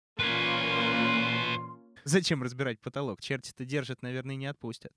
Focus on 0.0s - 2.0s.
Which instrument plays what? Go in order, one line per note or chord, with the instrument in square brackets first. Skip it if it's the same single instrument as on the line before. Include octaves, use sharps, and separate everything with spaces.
[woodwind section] A#2 E3 C6 [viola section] A#3 C#4 F4 [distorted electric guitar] B4 C#5